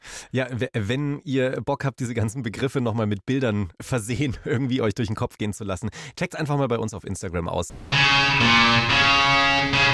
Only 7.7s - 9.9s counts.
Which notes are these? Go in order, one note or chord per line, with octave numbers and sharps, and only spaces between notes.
C#3
A#2
C#3
C#3